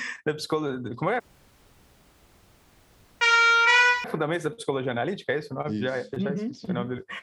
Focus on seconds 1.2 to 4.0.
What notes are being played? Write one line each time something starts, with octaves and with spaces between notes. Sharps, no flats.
A#4
B4